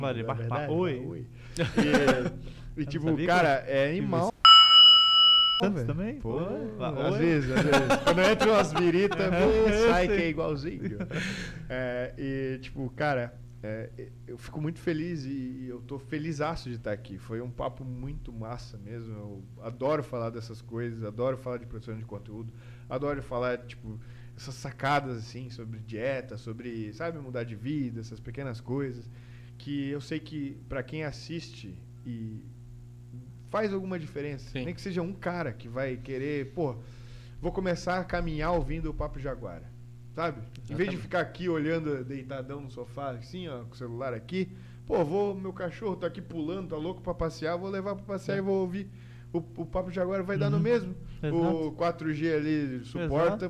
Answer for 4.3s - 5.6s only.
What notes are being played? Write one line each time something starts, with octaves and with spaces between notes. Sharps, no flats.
E6